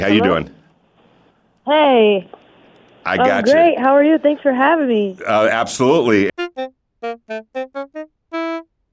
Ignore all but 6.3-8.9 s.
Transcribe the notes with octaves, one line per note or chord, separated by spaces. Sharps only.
F4
C4
A#3
A3
C4
C#4
D#4
E4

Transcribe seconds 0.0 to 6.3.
How Hello? you doing? Hey. I got I'm great. How are you? Thanks for having me. Uh, absolutely.